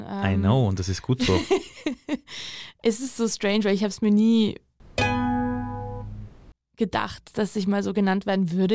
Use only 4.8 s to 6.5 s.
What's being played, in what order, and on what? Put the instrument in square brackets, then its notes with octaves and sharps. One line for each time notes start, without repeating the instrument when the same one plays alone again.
[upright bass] F1 G#2 [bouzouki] B3 G#5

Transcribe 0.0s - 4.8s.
Ähm, I know, und das ist gut so. es ist so strange, weil ich habe es mir nie